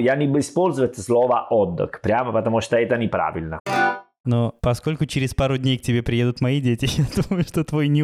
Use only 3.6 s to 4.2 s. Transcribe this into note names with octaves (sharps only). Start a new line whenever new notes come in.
G3 B3 F4 G4